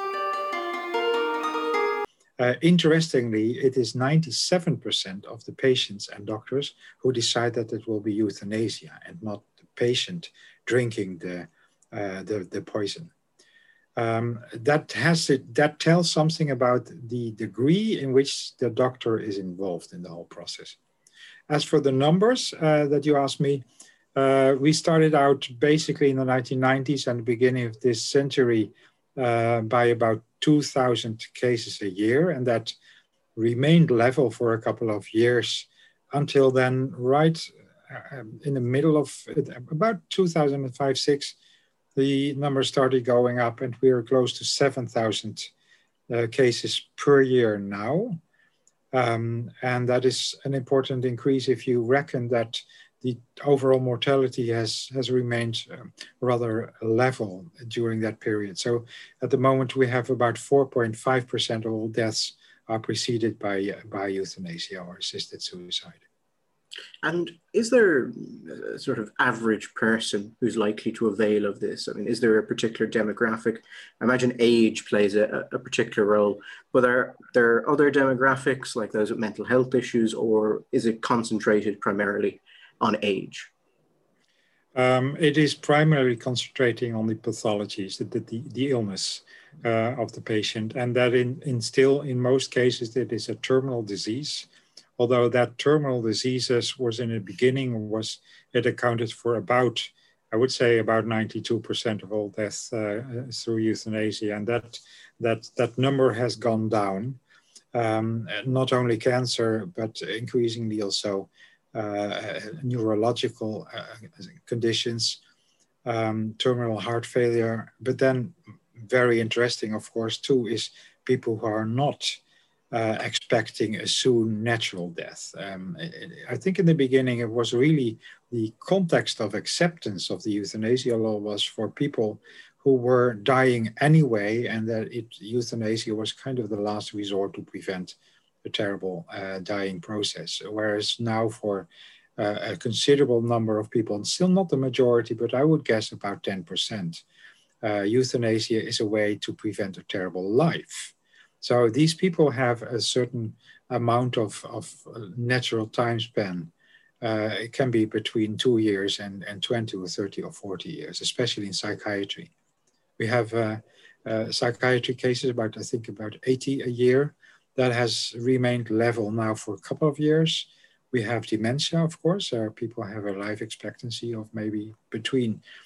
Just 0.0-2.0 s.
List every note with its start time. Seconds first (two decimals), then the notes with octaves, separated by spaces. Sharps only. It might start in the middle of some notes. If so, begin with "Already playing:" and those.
Already playing: G4 D6
0.13 D5
0.33 D5
0.53 F4
0.73 F4
0.94 A#4
1.14 D#4 D6
1.34 D#4
1.43 D#6
1.54 A#4
1.74 G#4 D6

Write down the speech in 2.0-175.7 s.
Uh, interestingly, it is 97% of the patients and doctors who decide that it will be euthanasia and not the patient drinking the, uh, the, the poison. Um, that has it, that tells something about the degree in which the doctor is involved in the whole process. As for the numbers uh, that you asked me, uh, we started out basically in the 1990s and the beginning of this century uh, by about 2,000 cases a year, and that remained level for a couple of years until then, right uh, in the middle of about 2005 6, the numbers started going up, and we are close to 7,000 uh, cases per year now. Um, and that is an important increase if you reckon that the overall mortality has, has remained um, rather level during that period. So at the moment, we have about 4.5% of all deaths are preceded by, by euthanasia or assisted suicide. And is there a sort of average person who's likely to avail of this? I mean, is there a particular demographic? I imagine age plays a, a particular role, but are there other demographics like those with mental health issues, or is it concentrated primarily on age? Um, it is primarily concentrating on the pathologies, the, the, the illness uh, of the patient, and that in, in still, in most cases, it is a terminal disease although that terminal diseases was in the beginning was it accounted for about I would say about 92% of all deaths uh, through euthanasia, and that that that number has gone down. Um, not only cancer, but increasingly also uh, neurological uh, conditions, um, terminal heart failure. But then, very interesting, of course, too, is people who are not uh, expecting a soon natural death. Um, I think in the beginning it was really the context of acceptance of the euthanasia law was for people who were dying anyway, and that it, euthanasia was kind of the last resort to prevent a terrible uh, dying process. Whereas now, for uh, a considerable number of people, and still not the majority, but I would guess about 10%, uh, euthanasia is a way to prevent a terrible life. So these people have a certain amount of, of natural time span. Uh, it can be between two years and, and 20 or 30 or 40 years, especially in psychiatry. We have uh, uh, psychiatry cases, about I think about 80 a year, that has remained level now for a couple of years. We have dementia, of course. People have a life expectancy of maybe between